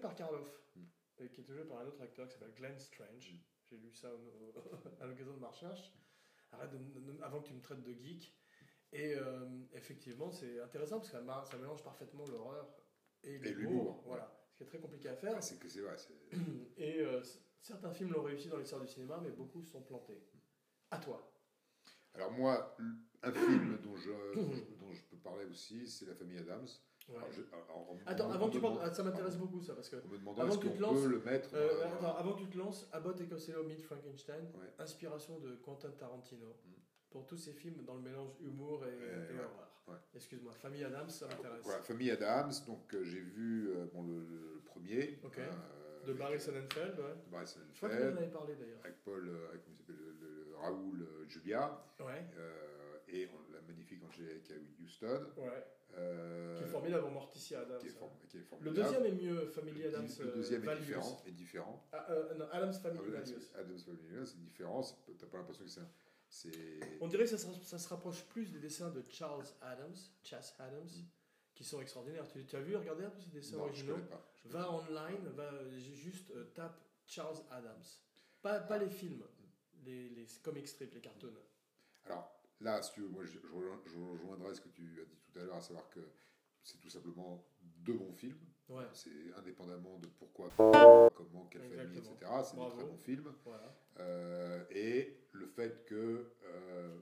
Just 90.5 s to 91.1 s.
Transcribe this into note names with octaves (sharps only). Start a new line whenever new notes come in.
A2
D4
A#2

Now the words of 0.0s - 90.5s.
par Karloff, Mm. et qui était joué par un autre acteur qui s'appelle Glenn Strange. Mm. J'ai lu ça au- au- à l'occasion de ma recherche. Arrête de, de- avant que tu me traites de geek. Et euh, effectivement, c'est intéressant parce que ça, mélange parfaitement l'horreur et l'humour, Voilà. Qui est très compliqué à faire. C'est que c'est vrai. Et euh, certains films l'ont réussi dans l'histoire du cinéma, mais beaucoup sont plantés. À toi. Alors, moi, un film dont je, dont je peux parler aussi, c'est La famille Adams. Ouais. Alors, je- alors, on- Attends, avant que tu parles, ah, ça m'intéresse beaucoup ça, parce que On me demande Avant que tu te lances, le mettre. Euh, dans- attends, avant que tu te lances, Abbott et Costello Meet Frankenstein, Ouais. inspiration de Quentin Tarantino. Mm. Pour tous ces films dans le mélange humour et, Ouais, et ouais, horreur. ouais. Excuse-moi, Famille Adams, ça m'intéresse. Voilà, Famille Adams, donc euh, j'ai vu euh, bon, le, le premier. Ok. euh, De Barry euh, Sonnenfeld, ouais. de Barry Je crois Sonnenfeld, en avais parlé d'ailleurs. avec Paul, euh, avec, comment s'appelle, le, le- le Raoul euh, Julia, Ouais, euh, et on- la magnifique Angelica Houston. ouais. euh, Qui est formidable en Morticia Adams. qui est ouais. form- qui est Le formidable. deuxième est mieux, Family Le Adams le euh, deuxième est différent. Est différent. Ah, euh, non, Adams Family Adams, Values. Adams Family, c'est différent. T'as pas l'impression que c'est un- On dirait que ça se, ça se rapproche plus des dessins de Charles Adams, Chas Adams, Mm. qui sont extraordinaires. Tu, tu as vu, regardez un peu ces dessins non, originaux pas. Je Va online, va ju- juste euh, tape Charles Adams. Pas, pas les films, les, les comic strips, les cartoons. Alors là, si tu veux, moi je, je rejoindrai ce que tu as dit tout à l'heure, à savoir que c'est tout simplement deux bons films. Ouais, C'est indépendamment de pourquoi,